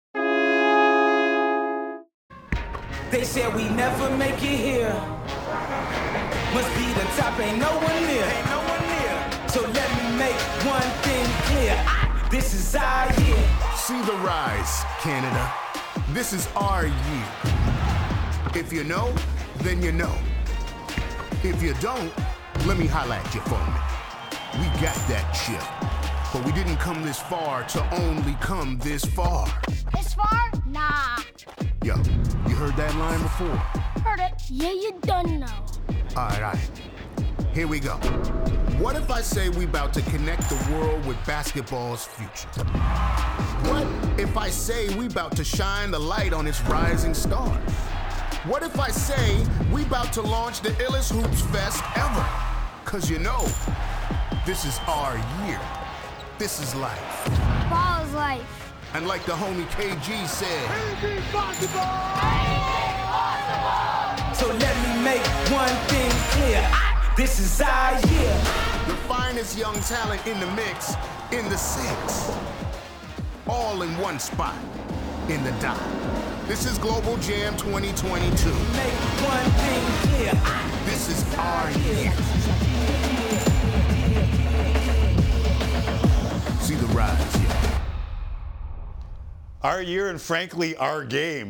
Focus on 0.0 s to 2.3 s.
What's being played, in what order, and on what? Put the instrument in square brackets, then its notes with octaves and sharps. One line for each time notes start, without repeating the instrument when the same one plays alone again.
[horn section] C#4 E4 F4 G#4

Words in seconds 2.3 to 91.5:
They said we never make it here. Must be the top, ain't no one near. Ain't no one near. So let me make one thing clear. This is our year. See the rise, Canada. This is our year. If you know, then you know. If you don't, let me highlight you for me. We got that chip. But we didn't come this far to only come this far. This far? Nah. Yo, you heard that line before? Heard it. Yeah, you done know. Alright, alright. Here we go. What if I say we about to connect the world with basketball's future? What if I say we about to shine the light on its rising stars? What if I say we about to launch the illest hoops fest ever? Cause you know, this is our year. This is life. Ball is life. And like the homie KG said, So let me make one thing clear. This is our year. the finest young talent in the mix, in the six. All in one spot, in the dot. This is Global Jam 2022. Make one thing clear. This is our year. See the rise, yeah. Our year and frankly, our game.